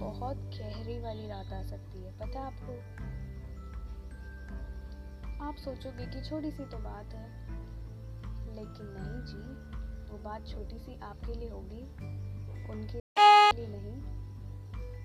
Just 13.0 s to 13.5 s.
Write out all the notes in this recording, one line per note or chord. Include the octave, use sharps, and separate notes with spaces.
G#4